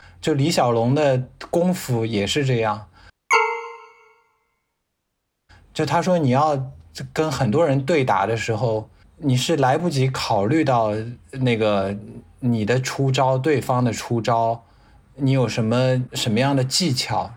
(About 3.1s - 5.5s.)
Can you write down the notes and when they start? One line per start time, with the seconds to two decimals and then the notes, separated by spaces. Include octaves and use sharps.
3.31 A4 A#4 C6 C#6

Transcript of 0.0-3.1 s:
就李小龙的功夫也是这样，